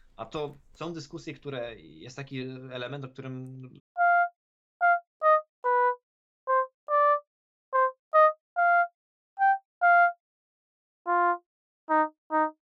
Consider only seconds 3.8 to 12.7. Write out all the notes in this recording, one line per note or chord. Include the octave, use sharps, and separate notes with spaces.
F5
F5
D#5
B4
C5
D5
C5
D#5
F5
G5
F5
F4
D#4
D#4